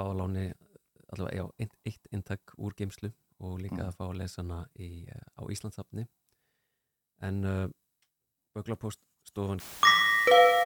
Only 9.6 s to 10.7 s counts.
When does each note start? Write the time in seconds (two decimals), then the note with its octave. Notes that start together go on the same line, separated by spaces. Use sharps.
9.83 D6 A#6 B6
10.27 B4 F5